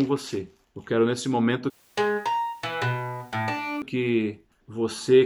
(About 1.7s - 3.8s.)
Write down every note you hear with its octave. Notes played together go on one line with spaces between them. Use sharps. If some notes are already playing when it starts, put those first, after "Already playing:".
G#3
A#5
E3
B2
A2
D4